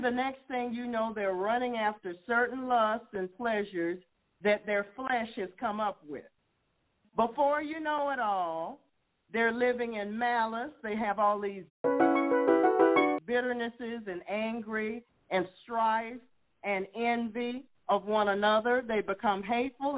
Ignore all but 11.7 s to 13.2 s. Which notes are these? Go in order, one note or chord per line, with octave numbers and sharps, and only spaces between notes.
C#4 B4
C#4 E4 F#5
C#6
B4
E4 G4 B4
F#4 A4 F#5
E4 G4 B4
D4 F#4 C#6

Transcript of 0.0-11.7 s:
the next thing you know, they're running after certain lusts and pleasures that their flesh has come up with. Before you know it all, they're living in malice. They have all these